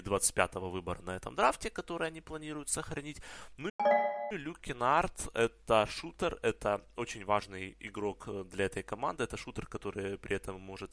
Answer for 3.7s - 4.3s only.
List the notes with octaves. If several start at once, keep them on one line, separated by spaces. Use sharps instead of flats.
G#5
D5
F5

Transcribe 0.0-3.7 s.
25-го выбора на этом драфте, который они планируют сохранить. Ну